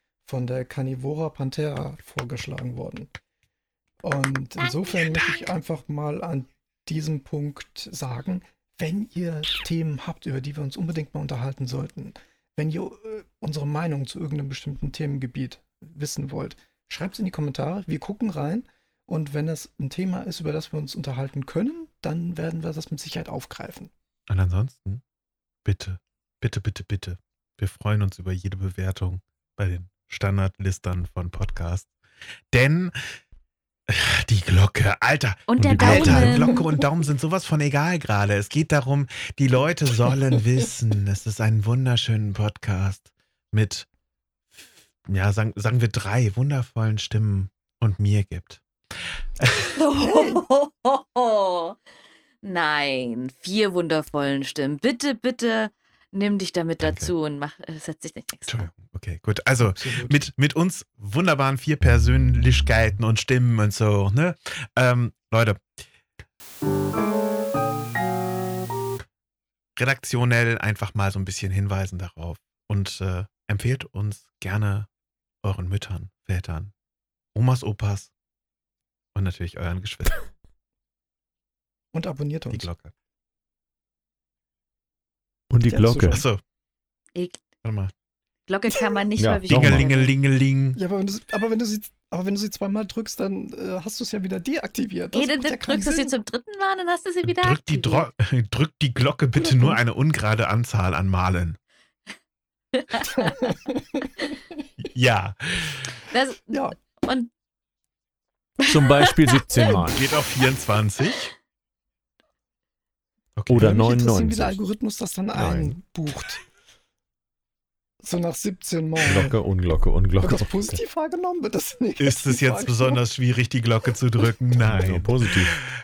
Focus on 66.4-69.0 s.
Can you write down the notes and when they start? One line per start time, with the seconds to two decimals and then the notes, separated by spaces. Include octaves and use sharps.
66.62 G1 D3 G4
66.93 G#3 A3 E4 D6 E6
67.11 A4 C#5
67.54 A#2 D3 G5 D#6
67.95 F#3 F5 G#5 A#6
68.70 G4 A#5